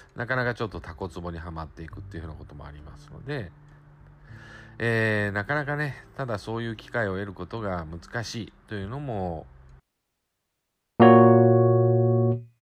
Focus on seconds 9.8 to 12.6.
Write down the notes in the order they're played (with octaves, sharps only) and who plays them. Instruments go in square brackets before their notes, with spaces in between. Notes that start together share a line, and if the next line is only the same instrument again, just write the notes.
[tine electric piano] A#2 A#3 F#4 C#5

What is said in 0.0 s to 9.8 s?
なかなかちょっとタコツボにはまっていくっていうようなこともありますので、えー、なかなかね、ただそういう機会を得ることが難しいというのも、